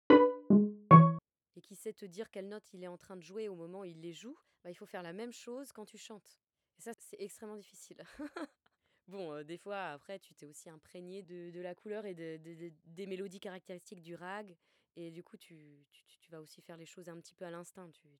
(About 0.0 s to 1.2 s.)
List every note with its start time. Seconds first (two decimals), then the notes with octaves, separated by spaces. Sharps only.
0.10 D4 B4 B5
0.50 G#3
0.91 E3 C#5 C#6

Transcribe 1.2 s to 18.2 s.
et qui sait te dire quelle note il est en train de jouer au moment où il les joue, bah, il faut faire la même chose quand tu chantes. Et ça, c'est extrêmement difficile. bon, des fois, après, tu t'es aussi imprégné de, la couleur et de, de, des mélodies caractéristiques du rag. Et du coup, tu, vas aussi faire les choses un petit peu à l'instinct.